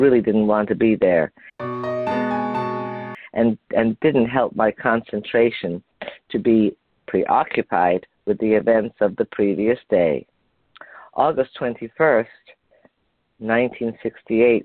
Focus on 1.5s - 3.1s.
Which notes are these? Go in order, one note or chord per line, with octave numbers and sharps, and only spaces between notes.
B2 D5
D#5
G#3 B3 A5
G#5
B2 A5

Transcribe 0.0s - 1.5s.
really didn't want to be there